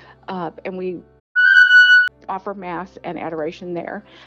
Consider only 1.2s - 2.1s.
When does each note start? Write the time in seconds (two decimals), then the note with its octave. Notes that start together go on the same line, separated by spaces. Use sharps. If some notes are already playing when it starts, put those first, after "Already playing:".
1.36 F#6
1.45 G6
1.54 F#6
1.66 F#6